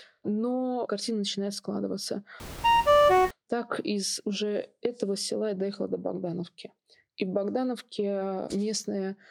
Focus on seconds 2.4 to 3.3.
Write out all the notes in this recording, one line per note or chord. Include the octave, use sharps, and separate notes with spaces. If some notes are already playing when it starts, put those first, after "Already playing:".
A#5
D5
F#4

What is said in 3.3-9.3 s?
Так из уже этого села я доехала до Богдановки. И в Богдановке местные